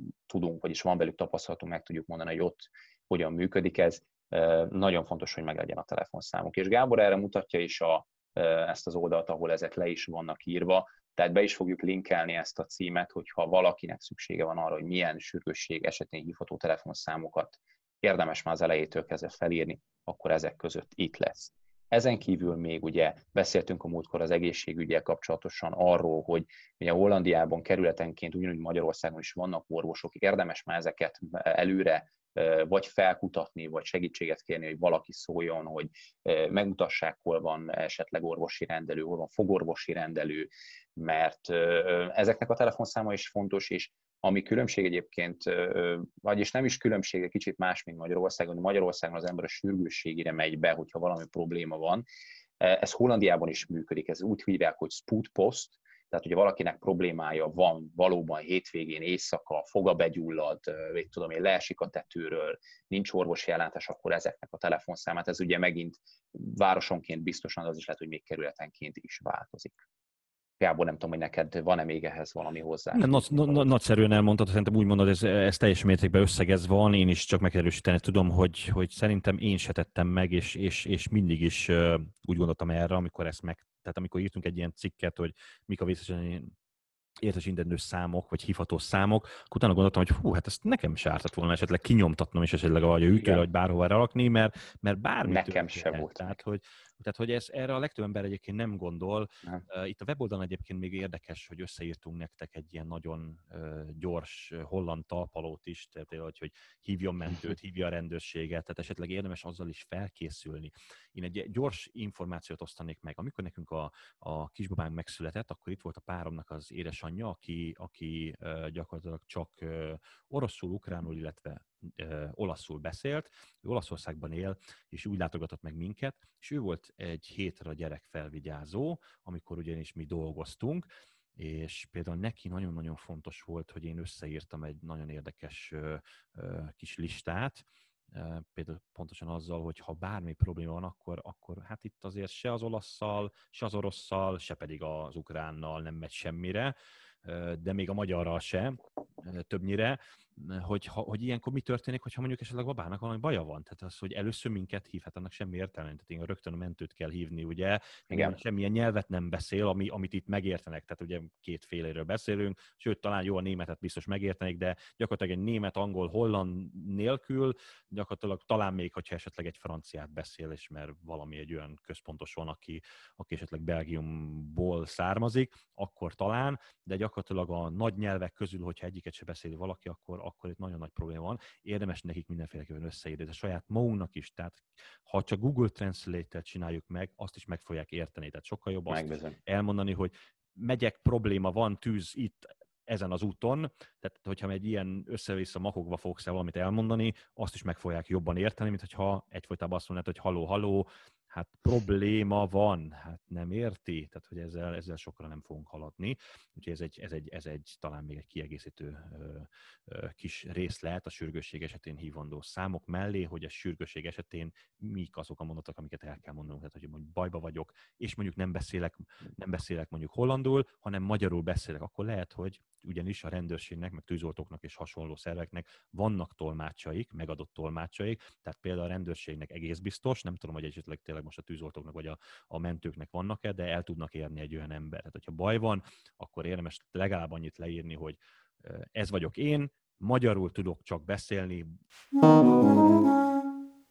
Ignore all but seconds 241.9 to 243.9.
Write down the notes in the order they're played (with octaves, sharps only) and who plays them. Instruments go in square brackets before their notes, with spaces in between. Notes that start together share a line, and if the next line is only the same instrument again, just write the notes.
[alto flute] C#4
[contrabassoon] D#3 [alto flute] B3
[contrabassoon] B2 [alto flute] B3
[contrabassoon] G#2 [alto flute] C#4
[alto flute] D#4
[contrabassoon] G#2
[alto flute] E4
C#4